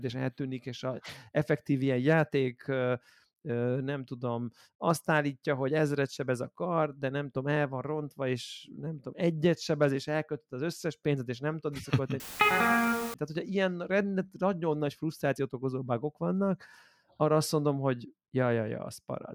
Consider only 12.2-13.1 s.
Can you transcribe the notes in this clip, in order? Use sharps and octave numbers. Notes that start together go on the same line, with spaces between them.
G#4
F#3
A#3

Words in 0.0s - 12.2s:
és eltűnik, és a effektív ilyen játék nem tudom, azt állítja, hogy ezret sebez a kar, de nem tudom, el van rontva, és nem tudom, egyet sebez, és elkötött az összes pénzet, és nem tud visszakölteni.